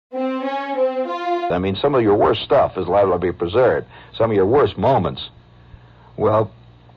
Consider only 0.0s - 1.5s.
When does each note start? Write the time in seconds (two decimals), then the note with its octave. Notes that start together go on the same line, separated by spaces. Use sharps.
0.14 C4
0.45 C#4
0.77 C4
1.07 F4